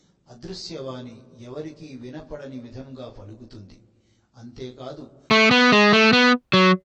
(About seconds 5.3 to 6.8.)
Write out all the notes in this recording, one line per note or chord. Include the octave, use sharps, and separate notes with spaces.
A3
B3
G#3
A3
B3
F#3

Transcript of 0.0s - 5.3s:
అదృశ్యవాణి ఎవరికీ వినపడని విధంగా పలుకుతుంది. అంతేకాదు